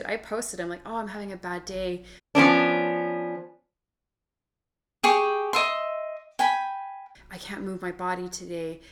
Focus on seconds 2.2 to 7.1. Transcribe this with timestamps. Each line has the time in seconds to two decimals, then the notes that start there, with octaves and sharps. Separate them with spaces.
2.35 F3 B3 C#4 D4
5.03 G4 G#4 G5 C#6
5.53 D#5 E5 C6
6.39 G5 G#5 B5